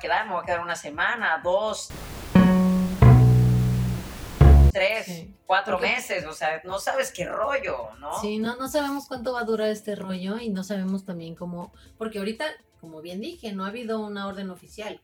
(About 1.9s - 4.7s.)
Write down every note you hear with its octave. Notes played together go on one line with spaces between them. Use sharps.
F#3
B1
C#2